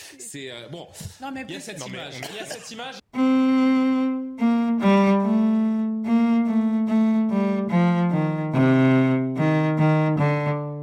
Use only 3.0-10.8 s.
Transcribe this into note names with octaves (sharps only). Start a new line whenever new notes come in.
C4
A#3
G3
A3
A#3
A3
A3
G3
F3
D#3
C3
D#3
D#3
D3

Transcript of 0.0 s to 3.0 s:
c'est euh, bon. Non, mais il y a plus- cette Non, mais image, il y a cette image